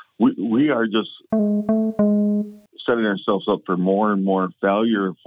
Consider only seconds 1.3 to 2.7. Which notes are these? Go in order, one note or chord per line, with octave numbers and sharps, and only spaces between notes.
A3
G#3
A3
G#3